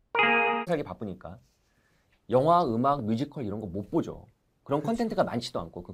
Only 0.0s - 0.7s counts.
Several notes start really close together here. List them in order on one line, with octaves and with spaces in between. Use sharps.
A#4 G#4 A#3